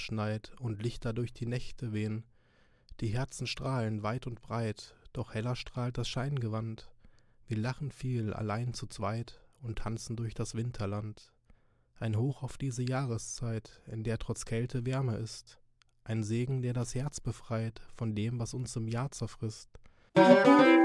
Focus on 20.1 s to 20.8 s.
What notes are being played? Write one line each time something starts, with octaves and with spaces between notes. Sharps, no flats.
F#3 E4
B3
G3
B3 C#4
D4
C4
E4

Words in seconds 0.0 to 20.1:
schneit und Lichter durch die Nächte wehen. Die Herzen strahlen weit und breit, doch heller strahlt das Scheingewand. Wir lachen viel allein zu zweit und tanzen durch das Winterland. Ein Hoch auf diese Jahreszeit, in der trotz Kälte Wärme ist. Ein Segen, der das Herz befreit von dem, was uns im Jahr zerfrisst.